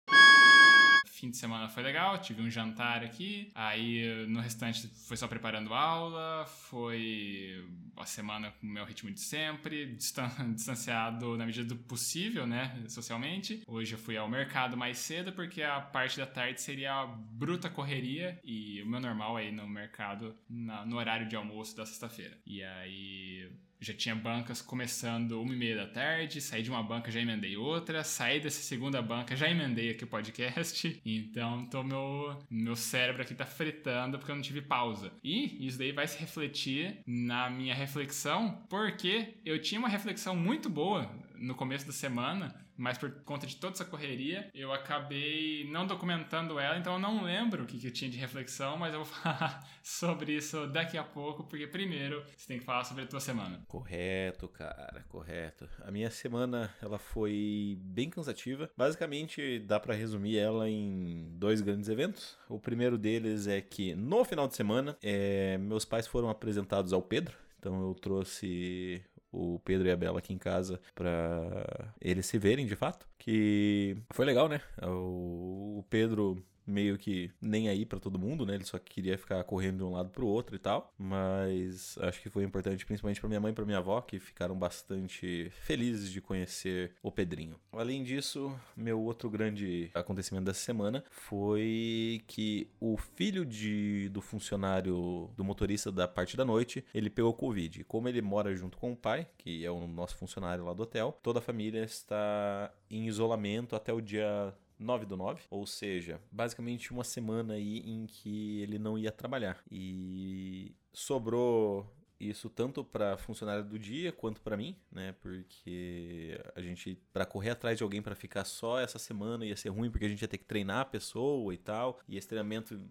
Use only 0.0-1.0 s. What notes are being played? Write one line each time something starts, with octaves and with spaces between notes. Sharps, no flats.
C#6 G#6